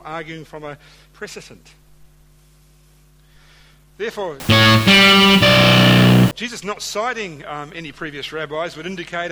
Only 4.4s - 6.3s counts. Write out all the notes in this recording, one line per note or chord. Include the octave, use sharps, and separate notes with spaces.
A2 C#5
G3
B1 D5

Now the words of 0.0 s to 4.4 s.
arguing from a precedent. Therefore,